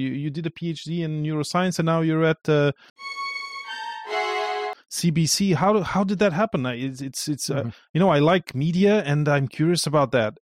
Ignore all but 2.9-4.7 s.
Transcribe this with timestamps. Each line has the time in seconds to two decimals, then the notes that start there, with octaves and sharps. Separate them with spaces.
3.01 C#6 C#7
3.69 A5 A#5 G6
4.08 F#4 G#4 E5 F#5 C6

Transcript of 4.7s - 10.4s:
CBC. How how did that happen? It's it's, it's uh, mm-hmm. you know I like media, and I'm curious about that.